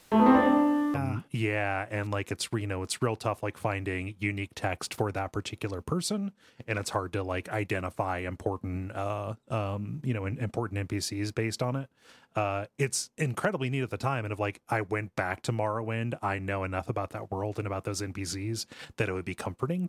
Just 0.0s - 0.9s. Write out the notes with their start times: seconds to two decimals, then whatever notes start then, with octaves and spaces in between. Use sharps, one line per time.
0.12 A3
0.19 B3
0.26 C4
0.35 D4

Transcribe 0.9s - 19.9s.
Um, yeah, and like it's you know it's real tough like finding unique text for that particular person, and it's hard to like identify important uh um you know in, important NPCs based on it. Uh, it's incredibly neat at the time, and if like I went back to Morrowind, I know enough about that world and about those NPCs that it would be comforting